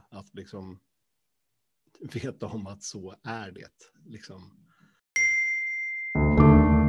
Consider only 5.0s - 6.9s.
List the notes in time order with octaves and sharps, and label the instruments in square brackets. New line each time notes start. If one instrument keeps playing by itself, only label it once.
[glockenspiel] C7
[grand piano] D2
[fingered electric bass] D#2 D3 [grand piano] A3 D6